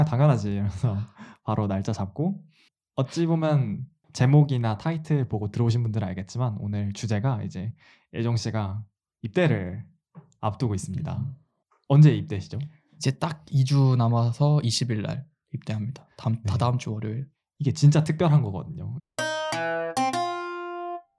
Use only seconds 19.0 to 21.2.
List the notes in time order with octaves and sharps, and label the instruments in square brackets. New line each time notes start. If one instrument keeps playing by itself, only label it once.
[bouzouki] D#4
E3
C4
F4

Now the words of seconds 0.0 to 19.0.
당연하지 이러면서 바로 날짜 잡고 어찌 보면 제목이나 타이틀 보고 들어오신 분들은 알겠지만 오늘 주제가 이제 예정 씨가 입대를 앞두고 있습니다. 언제 입대시죠? 이제 딱 2주 남아서 20일 날 입대합니다. 다음 네. 다 다음 주 월요일. 이게 진짜 특별한 거거든요.